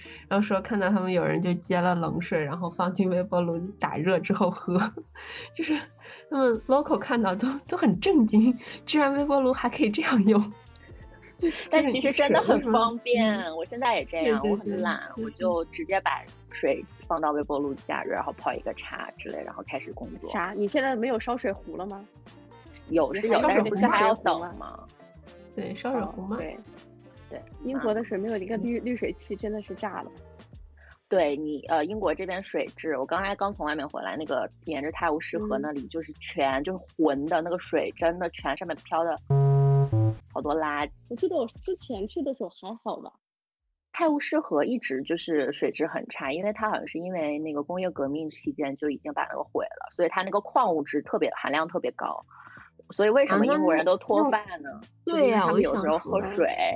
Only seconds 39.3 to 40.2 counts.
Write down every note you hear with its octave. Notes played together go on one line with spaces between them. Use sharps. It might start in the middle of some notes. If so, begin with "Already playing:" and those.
Already playing: C#3
A2